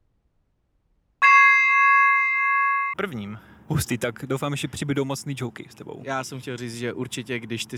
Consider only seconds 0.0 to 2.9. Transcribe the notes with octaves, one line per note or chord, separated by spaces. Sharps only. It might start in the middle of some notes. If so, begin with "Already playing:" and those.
C#6 G#6 C7 E7